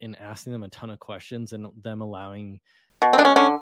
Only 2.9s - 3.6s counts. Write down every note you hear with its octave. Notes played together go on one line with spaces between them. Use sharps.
B2
C4
G#3 D4
C#4
D3 C#4